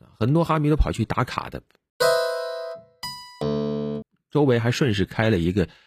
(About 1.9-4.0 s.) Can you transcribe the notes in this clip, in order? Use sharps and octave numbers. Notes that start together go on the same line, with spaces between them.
B4 C5 D#5 E5
B5
D2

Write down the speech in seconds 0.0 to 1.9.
很多哈迷都跑去打卡的。